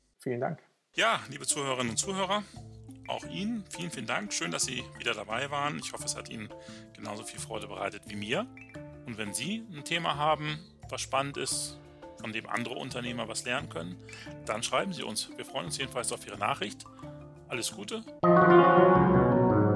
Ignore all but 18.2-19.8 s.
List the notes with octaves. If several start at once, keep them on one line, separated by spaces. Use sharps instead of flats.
F3 D#5
F3 F#4
F4
C#4 F#4
F#3
C#2
B2
F#3
G#2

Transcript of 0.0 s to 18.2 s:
Vielen Dank. Ja, liebe Zuhörerinnen und Zuhörer, auch Ihnen vielen, vielen Dank. Schön, dass Sie wieder dabei waren. Ich hoffe, es hat Ihnen genauso viel Freude bereitet wie mir. Und wenn Sie ein Thema haben, was spannend ist, von dem andere Unternehmer was lernen können, dann schreiben Sie uns. Wir freuen uns jedenfalls auf Ihre Nachricht. Alles Gute